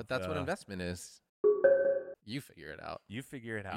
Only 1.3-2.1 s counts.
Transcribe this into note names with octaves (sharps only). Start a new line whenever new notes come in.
G#4
C#5
C#5